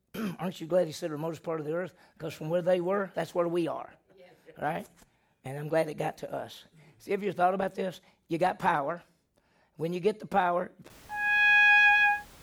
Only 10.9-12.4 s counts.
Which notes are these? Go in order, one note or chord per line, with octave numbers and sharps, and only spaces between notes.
G#5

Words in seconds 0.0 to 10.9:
Aren't you glad he said the remotest part of the earth? Because from where they were, that's where we are. Right? And I'm glad it got to us. See, have you thought about this? You got power. When you get the power,